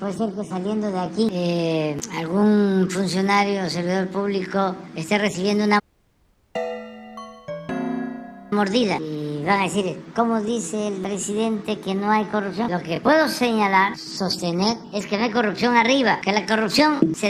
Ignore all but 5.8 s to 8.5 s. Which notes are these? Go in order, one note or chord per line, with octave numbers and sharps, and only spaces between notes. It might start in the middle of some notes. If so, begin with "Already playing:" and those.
A3 B4 E5 F#5 B6 F7
C#6
E3 D5
G3 A#3 C4 F#4 F5 G#6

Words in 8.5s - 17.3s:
mordida y van a decir, ¿cómo dice el presidente que no hay corrupción? Lo que puedo señalar, sostener, es que no hay corrupción arriba, que la corrupción se